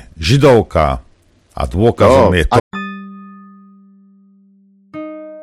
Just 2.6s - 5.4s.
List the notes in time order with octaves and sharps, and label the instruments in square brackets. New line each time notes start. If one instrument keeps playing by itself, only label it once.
[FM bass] G3 [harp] D#6 A6
[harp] D#4